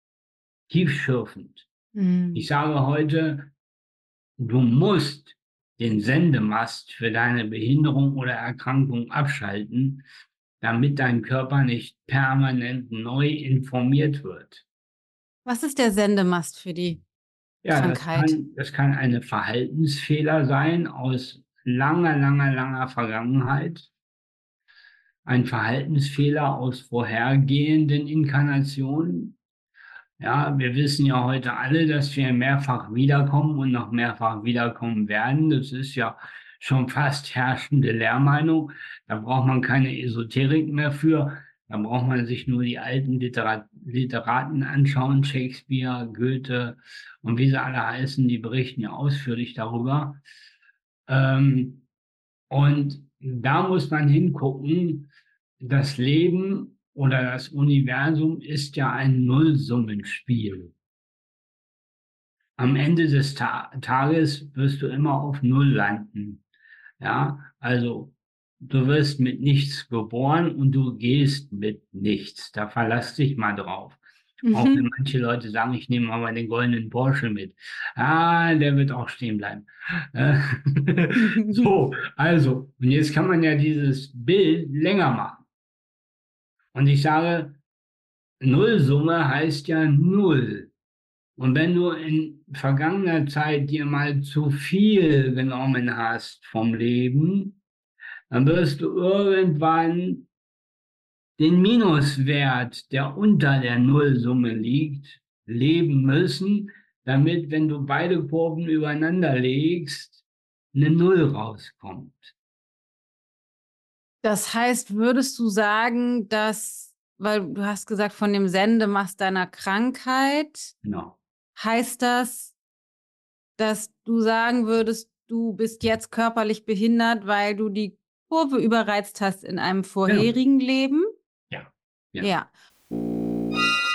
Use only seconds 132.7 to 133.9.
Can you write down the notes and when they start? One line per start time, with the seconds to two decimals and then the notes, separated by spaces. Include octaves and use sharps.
132.91 A#1
133.54 D#6 F6 B6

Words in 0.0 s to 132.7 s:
Tiefschürfend. Mhm. Ich sage heute, du musst den Sendemast für deine Behinderung oder Erkrankung abschalten, damit dein Körper nicht permanent neu informiert wird. Was ist der Sendemast für die ja, Krankheit? Das kann, das kann eine Verhaltensfehler sein aus langer, langer, langer Vergangenheit. Ein Verhaltensfehler aus vorhergehenden Inkarnationen. Ja, wir wissen ja heute alle, dass wir mehrfach wiederkommen und noch mehrfach wiederkommen werden. Das ist ja schon fast herrschende Lehrmeinung. Da braucht man keine Esoterik mehr für. Da braucht man sich nur die alten Literat Literaten anschauen, Shakespeare, Goethe und wie sie alle heißen, die berichten ja ausführlich darüber. Ähm, und da muss man hingucken, das Leben oder das Universum ist ja ein Nullsummenspiel. Am Ende des Ta Tages wirst du immer auf Null landen. Ja, also du wirst mit nichts geboren und du gehst mit nichts. Da verlass dich mal drauf. Mhm. Auch wenn manche Leute sagen, ich nehme mal den goldenen Porsche mit. Ah, der wird auch stehen bleiben. so, also, und jetzt kann man ja dieses Bild länger machen. Und ich sage, Nullsumme heißt ja Null. Und wenn du in vergangener Zeit dir mal zu viel genommen hast vom Leben, dann wirst du irgendwann den Minuswert, der unter der Nullsumme liegt, leben müssen, damit, wenn du beide Kurven übereinander legst, eine Null rauskommt. Das heißt, würdest du sagen, dass, weil du hast gesagt, von dem Sendemast deiner Krankheit, genau. heißt das, dass du sagen würdest, du bist jetzt körperlich behindert, weil du die Kurve überreizt hast in einem vorherigen ja. Leben? Ja. Ja. ja.